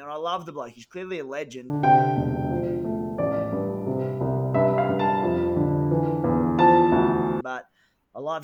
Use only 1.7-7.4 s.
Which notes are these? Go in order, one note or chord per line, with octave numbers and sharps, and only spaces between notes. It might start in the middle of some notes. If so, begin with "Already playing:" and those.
Already playing: D3
C3 G5
E1
F3
A3
A1 D5
G2
C3
C2
G2 E5
F5
G2
A5
F2
D3
E3
E2
F3 A5
D2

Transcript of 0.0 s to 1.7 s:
And I love the bloke. He's clearly a legend,